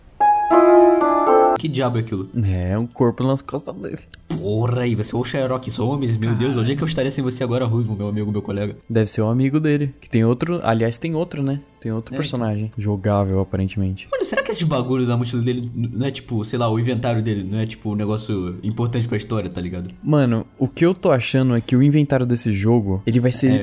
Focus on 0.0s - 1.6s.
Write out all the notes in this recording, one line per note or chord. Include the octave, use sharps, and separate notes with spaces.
G#5
E4 F4 D#5
D4
C4 A4